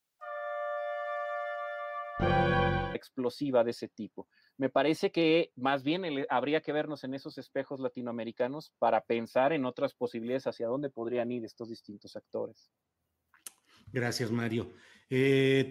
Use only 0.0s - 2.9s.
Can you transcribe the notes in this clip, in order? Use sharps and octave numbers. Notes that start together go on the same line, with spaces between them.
D5 F5
F#1 F3 B4 C#5 G5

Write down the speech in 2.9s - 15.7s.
explosiva de ese tipo. Me parece que más bien habría que vernos en esos espejos latinoamericanos para pensar en otras posibilidades hacia dónde podrían ir estos distintos actores. Gracias, Mario. Eh,